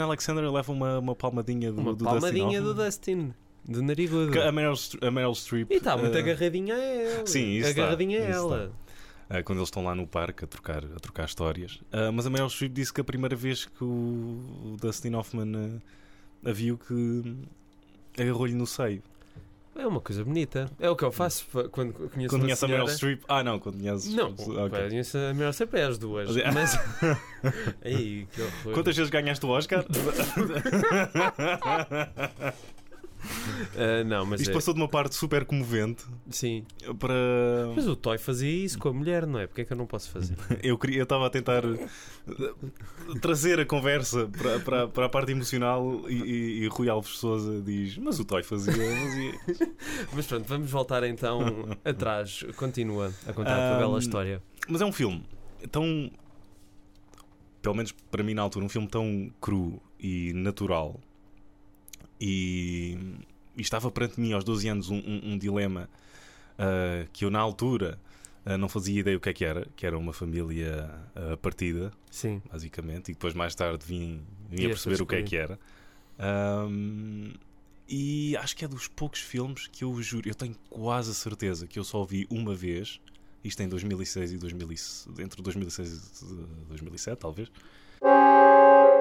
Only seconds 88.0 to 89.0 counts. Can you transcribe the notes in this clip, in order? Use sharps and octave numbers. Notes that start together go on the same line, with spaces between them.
C#4 G4 G#4 C5 C#5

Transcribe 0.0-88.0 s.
Alexander leva uma, uma palmadinha do, uma do palmadinha Dustin do Dustin, do narigudo. A Meryl, a Meryl Streep. E está muito eh, agarradinha a ela. sim, isso está, Agarradinha a isso ela. eh, quando eles estão lá no parque a trocar, a trocar histórias. Ah, mas a Meryl Streep disse que a primeira vez que o, Dustin Hoffman ah, a viu que agarrou-lhe no seio. É uma coisa bonita. É o que eu faço fa- quando conheço Quando uma conhece a Meryl. Streep. Ah, não, quando conheces. Não, Ok. conheço a Meryl Streep é as duas. Mas é- Mas. Ei, que horror. Quantas vezes ganhaste o Oscar? Ah, não, mas Isto é, passou de uma parte super comovente sim. para. Mas o Toy fazia isso com a mulher, não é? Porque é que eu não posso fazer? Eu queria, eu estava a tentar eh, trazer a conversa para, para, para a parte emocional e, e, e Rui Alves Souza diz: Mas o Toy fazia. fazia. Mas pronto, vamos voltar então atrás. Continua a contar a tua bela história. Mas é um filme tão. Pelo menos para mim na altura, um filme tão cru e natural. E, e estava perante mim aos 12 anos um, um- um dilema ah, que eu na altura ah, não fazia ideia o que é que era, que era uma família ah, partida, Sim. basicamente, e depois mais tarde vim, vim a perceber o que é que era. Ahm, e acho que é dos poucos filmes que eu juro, eu tenho quase a certeza que eu só vi uma vez, isto em 2006 e 2000, entre 2006 e 2007, talvez.